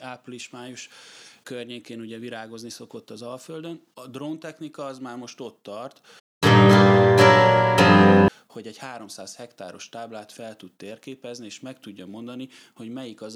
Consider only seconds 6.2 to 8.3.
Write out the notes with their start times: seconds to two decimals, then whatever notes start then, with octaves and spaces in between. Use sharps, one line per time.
6.43 G2 A#2 G3 D#4
6.69 E4 F4 G4
7.18 F#3 D4 E4 A#4 E5
7.78 G2 F3 B3 C4